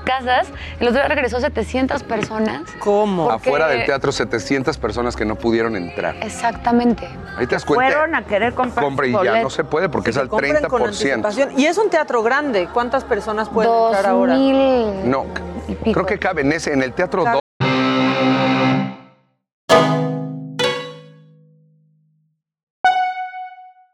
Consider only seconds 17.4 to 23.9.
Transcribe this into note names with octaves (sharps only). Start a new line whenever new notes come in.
C2 C4
C3 D#3 E3 G#3 B3
B4 C#5
F#5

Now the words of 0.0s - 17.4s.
casas. El otro día regresó 700 personas. ¿Cómo? Afuera del teatro, 700 personas que no pudieron entrar. Exactamente. Ahí te das cuenta. Fueron a querer comprar Compra y ya no se puede porque es al compren con 30%. anticipación. Y es un teatro grande. ¿Cuántas personas pueden Dos entrar ahora? mil. No, creo que caben ese. En el Teatro Caben,